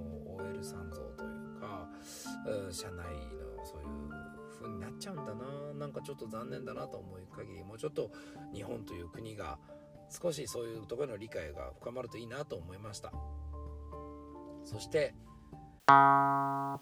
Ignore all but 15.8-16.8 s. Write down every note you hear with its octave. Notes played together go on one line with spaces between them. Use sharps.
C#3